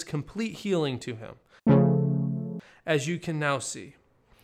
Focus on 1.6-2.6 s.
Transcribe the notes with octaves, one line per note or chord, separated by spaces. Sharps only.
C#3 F3 A3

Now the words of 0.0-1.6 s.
complete healing to him,